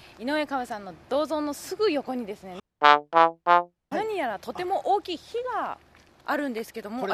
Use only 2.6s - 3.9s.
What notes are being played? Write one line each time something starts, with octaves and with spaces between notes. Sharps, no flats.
D3
E3
F3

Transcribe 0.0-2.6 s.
井上川さんの銅像のすぐ横にですね、はい。